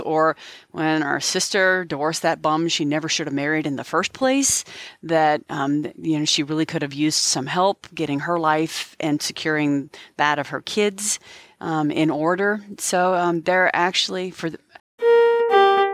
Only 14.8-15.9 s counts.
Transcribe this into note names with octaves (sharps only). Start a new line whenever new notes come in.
A#4
G4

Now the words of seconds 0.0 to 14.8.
or when our sister divorced that bum she never should have married in the first place, that um, you know she really could have used some help getting her life and securing that of her kids um, in order. So um, they're actually for. The,